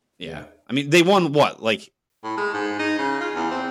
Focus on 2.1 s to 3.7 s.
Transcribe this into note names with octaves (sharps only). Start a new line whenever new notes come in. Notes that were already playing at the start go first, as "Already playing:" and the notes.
A2
G#3
G#2
D#4
C#3
F4
E2
C4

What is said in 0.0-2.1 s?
Yeah, I mean they won what like